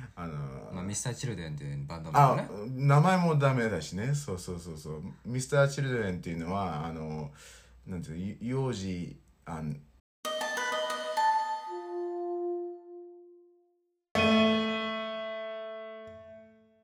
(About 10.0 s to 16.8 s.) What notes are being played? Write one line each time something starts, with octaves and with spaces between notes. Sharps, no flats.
D#5
A5
B4
D#5
D#5
A5
F4
A3 D#7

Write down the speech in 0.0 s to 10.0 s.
あの、まあミスターチルドレンっていうバンドもあね名前もダメだしね。そうそうそうそう。ミスター・チルドレンっていうのはあのなんていうの幼児あん